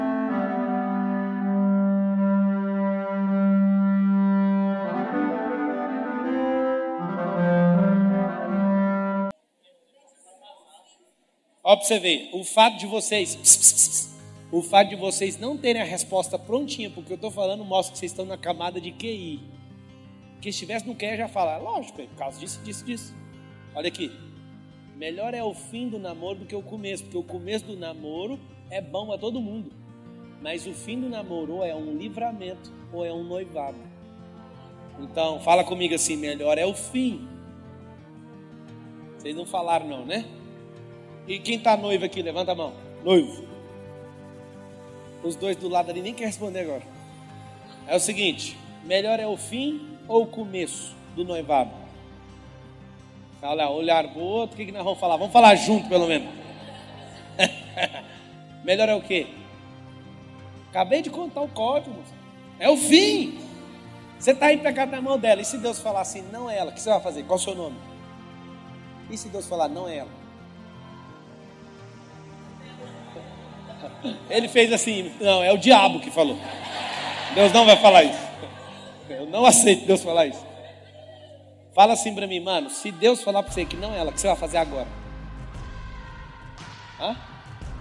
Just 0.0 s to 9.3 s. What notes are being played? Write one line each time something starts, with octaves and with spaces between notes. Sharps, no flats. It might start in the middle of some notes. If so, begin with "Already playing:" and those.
Already playing: A3 C4
G3 B3
G3 B3
G3 B3
G3
G3
G3
G3
F3 A3
G3 B3
A3 C4
B3 D4
A3 C4
B3 D4
G3 B3
D4
A3 C4
B3 D4
C4 E4
F3
G3
F3 A3
G3
F3
G3
G3 B3
F3 A3
A3
G3
G3